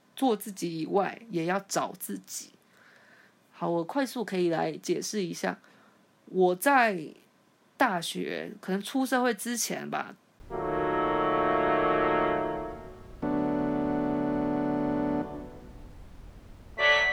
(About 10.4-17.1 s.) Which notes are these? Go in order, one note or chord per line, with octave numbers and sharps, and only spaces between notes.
A#2 D#3 F#3 A3 A#3
D3 F#3 A3 B3 D4
F#3 A3 D5 B6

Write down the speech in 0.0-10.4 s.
做自己以外也要找自己。好，我快速可以来解释一下，我在大学可能出社会之前吧，